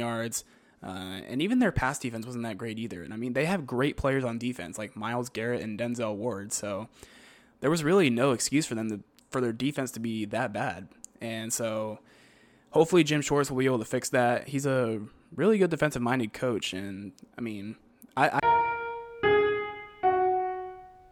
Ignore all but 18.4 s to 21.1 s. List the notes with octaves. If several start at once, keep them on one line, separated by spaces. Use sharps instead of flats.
A#4
G#4
F#4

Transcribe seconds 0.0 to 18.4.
yards, uh, and even their pass defense wasn't that great either. And I mean, they have great players on defense like Myles Garrett and Denzel Ward, so there was really no excuse for them to, for their defense to be that bad. And so, hopefully, Jim Schwartz will be able to fix that. He's a really good defensive minded coach, and I mean, I,